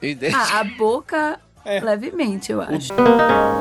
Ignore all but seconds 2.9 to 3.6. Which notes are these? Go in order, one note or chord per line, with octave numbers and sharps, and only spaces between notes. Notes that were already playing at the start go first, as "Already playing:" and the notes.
Already playing: G3
B3
A#3
D#4
G#2 C#4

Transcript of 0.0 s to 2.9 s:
Ah, a boca, É. levemente, eu O acho.